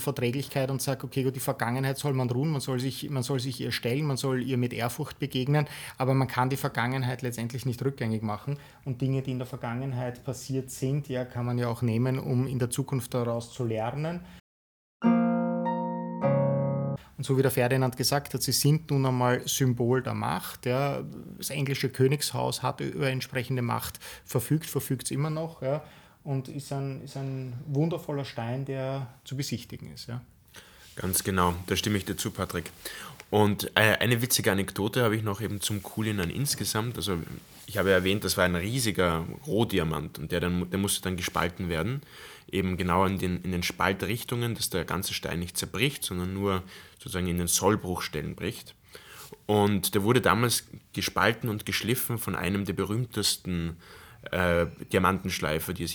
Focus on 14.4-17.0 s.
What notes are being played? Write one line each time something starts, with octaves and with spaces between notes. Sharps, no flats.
F3 A#3 F6
A#5
G#2 C#3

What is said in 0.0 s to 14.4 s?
Verträglichkeit und sage, okay, gut, die Vergangenheit soll man ruhen, man soll, sich, man soll sich ihr stellen, man soll ihr mit Ehrfurcht begegnen, aber man kann die Vergangenheit letztendlich nicht rückgängig machen und Dinge, die in der Vergangenheit passiert sind, ja, kann man ja auch nehmen, um in der Zukunft daraus zu lernen.